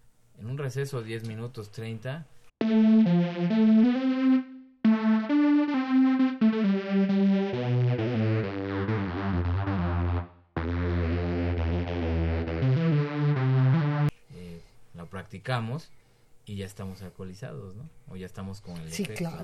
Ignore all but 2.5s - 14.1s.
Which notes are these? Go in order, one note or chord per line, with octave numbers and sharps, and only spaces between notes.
A3
F3
A3
B3
C4
A3
D4
D4
C4
C4
A3
A3
G3
G3
B2
A2
B2
A2
G2
A2
G2
F2
G2
F2
F2
G2
G2
F2
E2
F2
E2
F2
E2
F2
F2
E2
E2
C3
E3
D3
C3
E3
D3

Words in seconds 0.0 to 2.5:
en un receso 10 minutos 30,